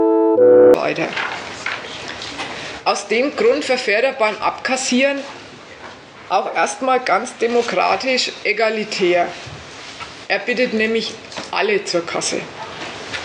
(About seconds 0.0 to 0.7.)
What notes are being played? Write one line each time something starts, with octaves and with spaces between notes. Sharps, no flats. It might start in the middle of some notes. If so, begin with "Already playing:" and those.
Already playing: E4 A4
A2 A3 D4 F#4 B4